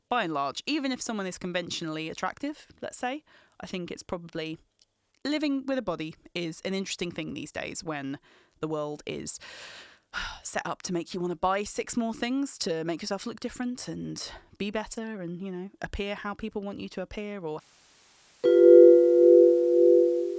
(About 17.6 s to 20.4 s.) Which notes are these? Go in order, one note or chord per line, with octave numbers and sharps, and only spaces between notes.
F4 G4 B4